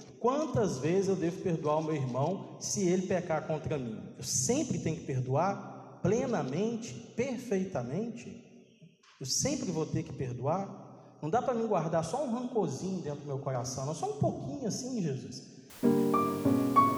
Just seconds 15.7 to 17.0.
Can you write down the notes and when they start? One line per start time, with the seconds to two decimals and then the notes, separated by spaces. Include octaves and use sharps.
15.83 D3 G3 A#3
16.14 D6
16.45 B2 G#3 C#4
16.76 C#6